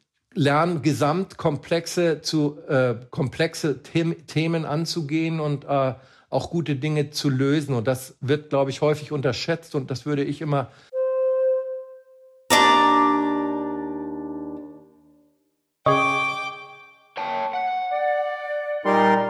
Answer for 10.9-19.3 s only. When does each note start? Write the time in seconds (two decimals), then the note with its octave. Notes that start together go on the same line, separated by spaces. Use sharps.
10.93 C5
12.50 D#2 D4 D5 A#5
15.86 C#3 G#4 D#5 G5 C#6 D6
17.17 C#5 G5 A5
17.54 F#5
17.92 D5
18.85 A#2 G3 D#4 A#4 D5 C6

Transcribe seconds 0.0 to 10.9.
lernen, gesamtkomplexe zu äh, komplexe The Themen anzugehen und äh, auch gute Dinge zu lösen. Und das wird, glaube ich, häufig unterschätzt und das würde ich immer